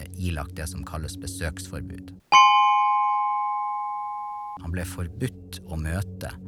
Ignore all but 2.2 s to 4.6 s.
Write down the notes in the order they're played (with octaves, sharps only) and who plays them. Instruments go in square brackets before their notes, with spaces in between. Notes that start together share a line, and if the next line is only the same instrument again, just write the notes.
[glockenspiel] G#5 C6 C#7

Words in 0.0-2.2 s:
ilagt det som kalles besøksforbud.